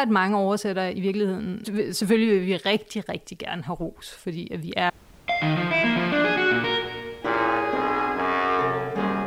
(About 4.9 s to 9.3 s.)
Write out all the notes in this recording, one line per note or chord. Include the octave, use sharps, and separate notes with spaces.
F5
D#3
F3
E4
A#3
F3
D4
G#4
F#4
A#2
A#4
A#2 E4 G4 G#4 C#5
B1 C4
F#2
C3 A4
F#2 G3 A#3 G#4 C5